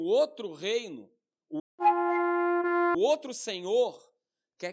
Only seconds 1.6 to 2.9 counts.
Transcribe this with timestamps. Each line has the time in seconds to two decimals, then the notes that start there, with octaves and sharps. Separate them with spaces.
1.81 F4 G#5
2.08 F5
2.64 F4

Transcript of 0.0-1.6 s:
outro reino, o